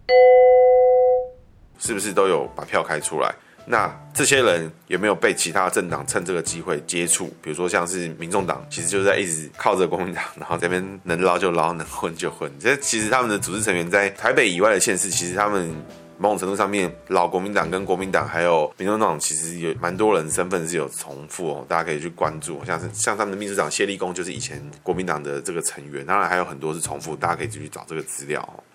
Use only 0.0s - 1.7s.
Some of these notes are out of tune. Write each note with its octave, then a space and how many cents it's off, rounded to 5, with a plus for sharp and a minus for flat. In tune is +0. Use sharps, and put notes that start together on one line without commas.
B4 +40 F#5 +0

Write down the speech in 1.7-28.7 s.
是不是都有把票开出来？那这些人有没有被其他政党趁这个机会接触？比如说像是民众党，其实就在一直靠着国民党，然后这边能捞就捞，能混就混。这其实他们的组织成员在台北以外的县市，其实他们某种程度上面，老国民党跟国民党还有民众党，其实有蛮多人身份是有重复哦，大家可以去关注。像是像他们的秘书长谢立功，就是以前国民党的这个成员，当然还有很多是重复，大家可以继续找这个资料。